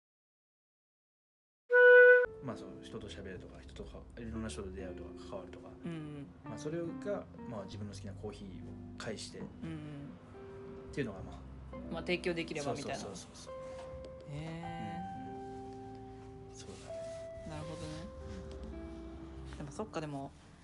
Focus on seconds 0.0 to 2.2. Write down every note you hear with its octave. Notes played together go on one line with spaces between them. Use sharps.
B4